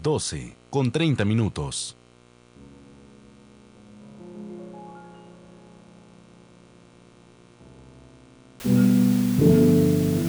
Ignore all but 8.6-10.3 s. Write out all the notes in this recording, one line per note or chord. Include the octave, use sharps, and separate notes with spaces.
B2 G3 B3
G1 G2 D3 F3 A3
E3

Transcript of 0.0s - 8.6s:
12 con 30 minutos.